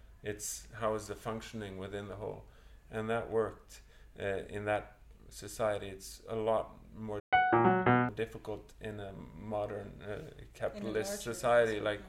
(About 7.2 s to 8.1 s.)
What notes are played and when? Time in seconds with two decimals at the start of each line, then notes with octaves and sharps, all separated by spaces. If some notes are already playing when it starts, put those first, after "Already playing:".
7.33 F#5
7.53 A#2
7.65 F#3
7.86 B2